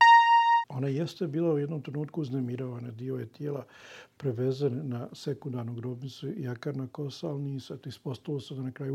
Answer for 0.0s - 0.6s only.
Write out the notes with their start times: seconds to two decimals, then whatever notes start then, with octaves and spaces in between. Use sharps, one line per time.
0.01 A#5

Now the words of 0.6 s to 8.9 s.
Ona jeste bila u jednom trenutku uznemiravana. Dio je tijela prevezen na sekundarnu grobnicu i jakarna kosa, ali nije sad ispostavilo se da na kraju